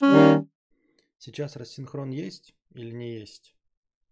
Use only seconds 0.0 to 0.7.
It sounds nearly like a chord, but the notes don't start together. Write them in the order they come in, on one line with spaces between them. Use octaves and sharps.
C#4 G3 D#3 A#3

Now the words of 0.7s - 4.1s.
Сейчас рассинхрон есть или не есть?